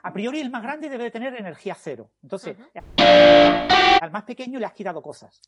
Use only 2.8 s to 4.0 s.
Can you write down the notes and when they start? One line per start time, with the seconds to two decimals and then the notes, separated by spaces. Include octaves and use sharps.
2.99 D4 F4
3.71 F#4 G4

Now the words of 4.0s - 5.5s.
al más pequeño le has quitado cosas.